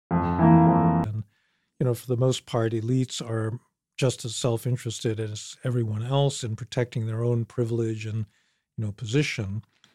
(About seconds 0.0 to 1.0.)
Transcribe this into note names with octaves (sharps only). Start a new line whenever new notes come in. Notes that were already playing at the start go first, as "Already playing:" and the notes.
F2
E3 A#3
F2